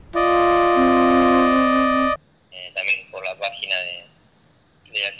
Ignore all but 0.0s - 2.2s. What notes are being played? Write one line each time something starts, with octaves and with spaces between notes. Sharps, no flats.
F4 D5 D#5
C4